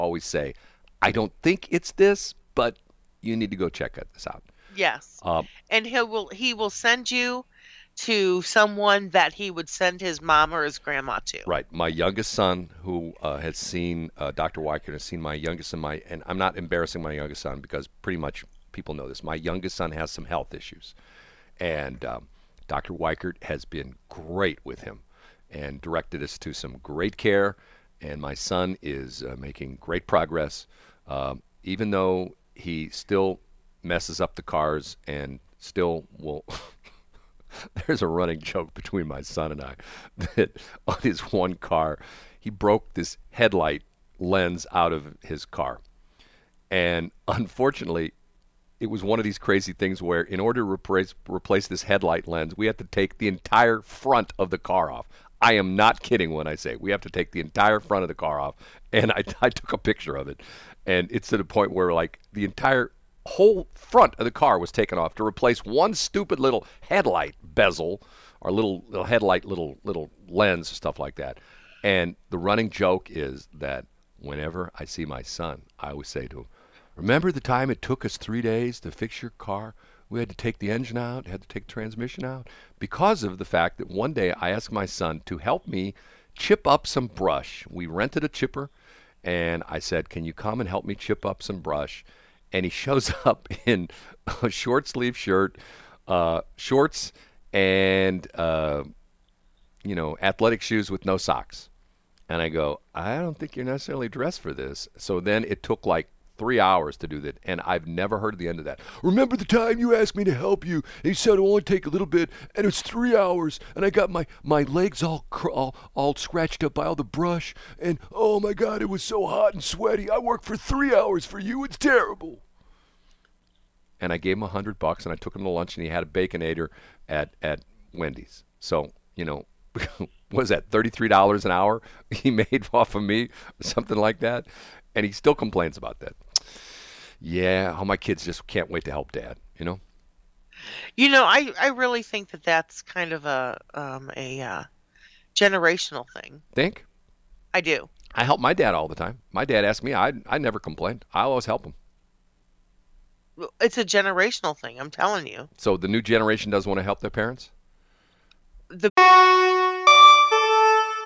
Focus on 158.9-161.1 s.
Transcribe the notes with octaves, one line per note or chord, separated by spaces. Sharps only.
F#4
D6
A4